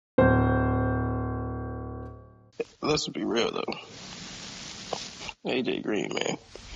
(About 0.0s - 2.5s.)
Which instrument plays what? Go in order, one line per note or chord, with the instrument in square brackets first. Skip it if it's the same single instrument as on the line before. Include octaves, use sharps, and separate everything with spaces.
[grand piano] D1 C5